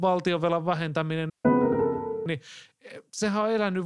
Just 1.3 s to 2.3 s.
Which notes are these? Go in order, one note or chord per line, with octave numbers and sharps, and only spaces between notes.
C#3 F3 G#3 B3 C4 B4
A#4
A#4
A4
A4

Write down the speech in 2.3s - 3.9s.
niin sehän on elänyt